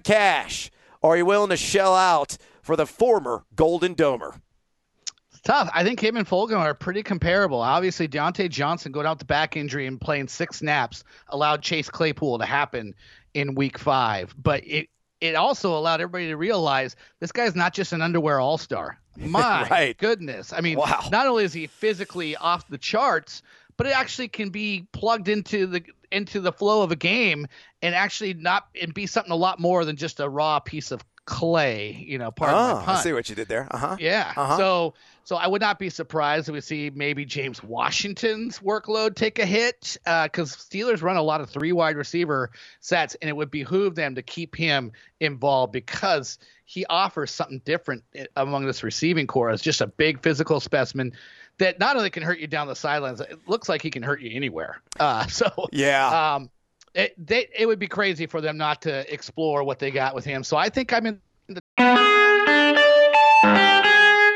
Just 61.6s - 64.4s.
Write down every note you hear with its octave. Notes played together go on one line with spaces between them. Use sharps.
B3
G#4
D4
D5
A5
G#2
G4
G#4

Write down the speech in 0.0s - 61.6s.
Cash, are you willing to shell out for the former Golden Domer? Tough. I think him and Fulgham are pretty comparable. Obviously, Diontae Johnson going out the back injury and playing six snaps allowed Chase Claypool to happen in week five. But it it also allowed everybody to realize this guy's not just an underwear all star. My Right. goodness. I mean, Wow. not only is he physically off the charts, but it actually can be plugged into the into the flow of a game and actually not and be something a lot more than just a raw piece of clay, you know, part of Oh, my I pun. see what you did there. Uh huh. Yeah. Uh-huh. So so I would not be surprised if we see maybe James Washington's workload take a hit because Steelers run a lot of three wide receiver sets, and it would behoove them to keep him involved because he offers something different among this receiving corps as just a big physical specimen that not only can hurt you down the sidelines, it looks like he can hurt you anywhere. Uh, so Yeah. um, it they it would be crazy for them not to explore what they got with him. So I think I'm in the